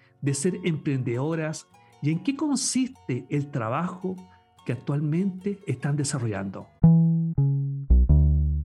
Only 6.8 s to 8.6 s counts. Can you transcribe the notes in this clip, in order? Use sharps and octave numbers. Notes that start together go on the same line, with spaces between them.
E3
C#3
B1
D2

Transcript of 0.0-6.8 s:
de ser emprendedoras y en qué consiste el trabajo que actualmente están desarrollando.